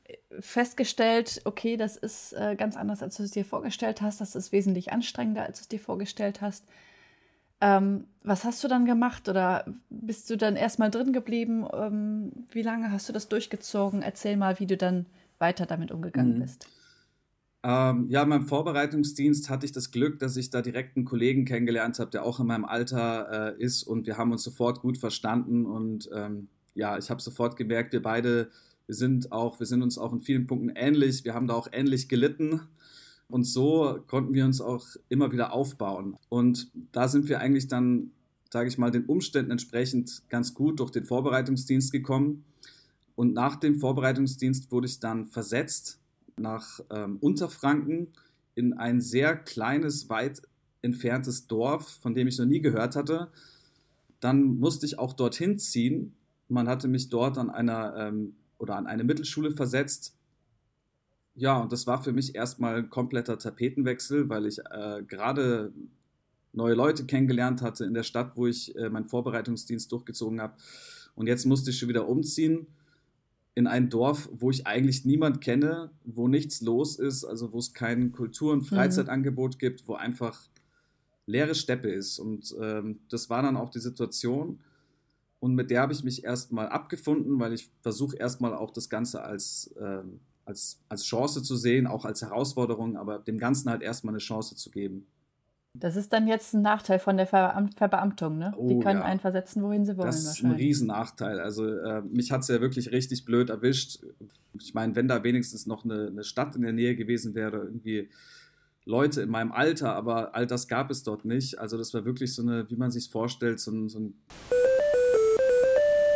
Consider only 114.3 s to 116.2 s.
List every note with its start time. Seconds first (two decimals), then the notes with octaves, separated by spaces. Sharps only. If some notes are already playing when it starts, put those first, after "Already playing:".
114.52 B4
114.65 C5
114.80 D5
114.94 B4
115.14 A4
115.39 C5
115.49 B4
115.64 C5
115.76 D5